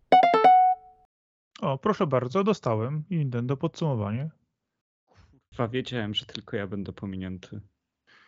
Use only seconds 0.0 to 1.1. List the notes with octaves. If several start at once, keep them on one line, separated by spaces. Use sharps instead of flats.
F#5
F5
A4
F#5